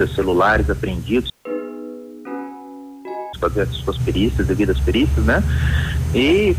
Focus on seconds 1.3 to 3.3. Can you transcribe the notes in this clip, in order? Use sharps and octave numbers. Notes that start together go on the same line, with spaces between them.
B3 D#4 G#4 B4
C#4 F#4 B4 G#5
F#4 D#5 G#5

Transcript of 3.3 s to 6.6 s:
fazer as suas perícias, devidas perícias, né? E